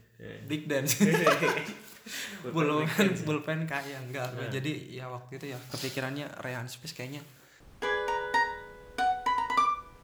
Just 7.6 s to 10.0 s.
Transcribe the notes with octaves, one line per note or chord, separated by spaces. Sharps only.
G#4 B4 D5 G#5
A#5
A#5
F#5
B5
A#5
B5
D6